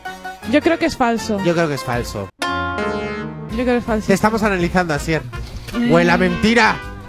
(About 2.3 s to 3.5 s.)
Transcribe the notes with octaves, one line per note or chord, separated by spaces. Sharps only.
F2 C#4 F4
D2 G2 G#3 A4
D#3 A3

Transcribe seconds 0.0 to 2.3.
Yo creo que es falso. Yo creo que es falso.